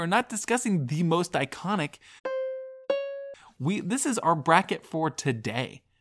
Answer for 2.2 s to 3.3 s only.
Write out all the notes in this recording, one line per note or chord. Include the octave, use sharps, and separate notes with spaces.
C5
C#5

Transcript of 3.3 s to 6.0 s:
We this is our bracket for today.